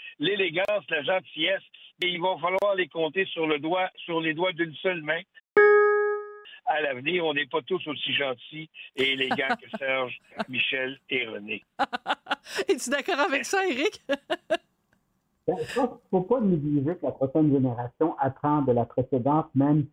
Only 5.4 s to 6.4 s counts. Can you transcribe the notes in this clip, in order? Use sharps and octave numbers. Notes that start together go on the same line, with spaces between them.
G#4 G#6